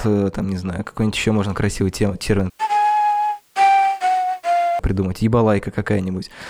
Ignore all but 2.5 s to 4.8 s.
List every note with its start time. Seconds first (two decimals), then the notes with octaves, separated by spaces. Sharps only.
2.60 A5
2.69 G#5
3.57 G5
4.02 F#5
4.45 F5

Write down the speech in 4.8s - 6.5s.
придумать, ебалайка какая-нибудь.